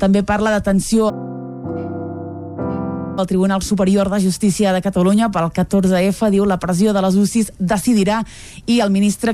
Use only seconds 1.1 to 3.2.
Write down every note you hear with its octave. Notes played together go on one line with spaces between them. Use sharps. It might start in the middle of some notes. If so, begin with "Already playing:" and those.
Already playing: C3 G3 B3 F4
G2 E3 B3 F4
F2 C3 G3 B3 E4